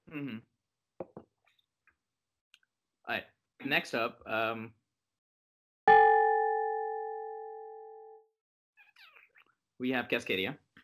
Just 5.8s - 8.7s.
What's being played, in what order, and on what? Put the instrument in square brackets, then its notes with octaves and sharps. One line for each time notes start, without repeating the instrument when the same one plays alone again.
[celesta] A4 G5 G#5 A6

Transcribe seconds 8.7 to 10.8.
we have Cascadia.